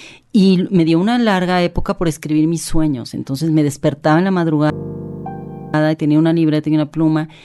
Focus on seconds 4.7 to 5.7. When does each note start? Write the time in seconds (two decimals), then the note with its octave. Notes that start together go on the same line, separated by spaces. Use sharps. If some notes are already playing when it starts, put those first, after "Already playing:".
Already playing: G1 G2 F3 A#3
5.26 G5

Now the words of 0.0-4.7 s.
Y me dio una larga época por escribir mis sueños. Entonces me despertaba en la madrugada